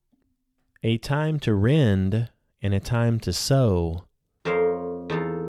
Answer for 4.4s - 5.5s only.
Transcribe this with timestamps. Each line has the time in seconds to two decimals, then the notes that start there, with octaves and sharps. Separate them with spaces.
4.45 F2 A#4 C5 C#5 F5
5.10 E2 D#4 A4 F5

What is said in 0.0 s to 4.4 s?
a time to rend, and a time to sow,